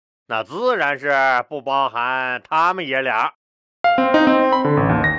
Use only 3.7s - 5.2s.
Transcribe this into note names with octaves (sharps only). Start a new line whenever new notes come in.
F5
C4
D#4
C4
B5
D3
A1
D#2
A#6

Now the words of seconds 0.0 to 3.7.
那自然是不包含他们爷俩。